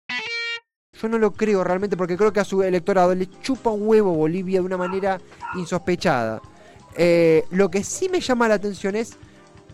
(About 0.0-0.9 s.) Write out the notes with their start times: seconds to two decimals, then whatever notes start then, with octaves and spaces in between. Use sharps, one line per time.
0.10 B3
0.19 A4
0.27 A#4